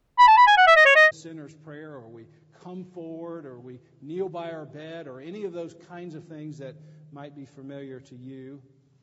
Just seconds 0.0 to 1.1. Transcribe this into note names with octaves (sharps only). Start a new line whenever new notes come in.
B5
A5
B5
G#5
F#5
E5
D#5
C#5
D#5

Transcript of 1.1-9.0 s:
sinner's prayer, or we come forward, or we kneel by our bed, or any of those kinds of things that might be familiar to you.